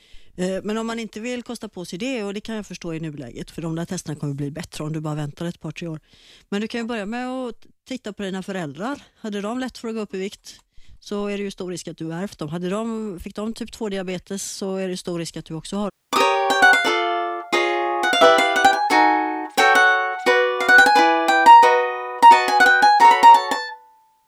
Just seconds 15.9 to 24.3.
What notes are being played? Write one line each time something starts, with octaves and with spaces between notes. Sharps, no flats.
D6
G4 A#4 C#5 D#6
G5
F#5
F5
F4 A4 D5
F4 G#4 C#5 D#5
F#5
F5
E4 G4 B4 D5 E5
F5
F#5
G5
G#5
D#4 F#4 A4 G#5
F#4 A4 C#5 G5
F#5
F#4 B4 D5
F5
F#5
G5
G#5
E4 G4 B4 D5
G5
A#5
F#4 B4 D#5
A#5
F#4 B4 D#5 A5
G#5
F#5
G5
G#5
F#4 A4 C#5 A#5
B5
A#5
A5
A5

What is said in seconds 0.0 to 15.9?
Eh, Men om man inte vill kosta på sig det, och det kan jag förstå i nuläget, för de där testerna kommer bli bättre om du bara väntar ett par, tre år. Men du kan ju börja med att titta på dina föräldrar. Hade de lätt för att gå upp i vikt så är det ju stor risk att du har ärvt dem. Hade de, fick de typ 2-diabetes så är det stor risk att du också har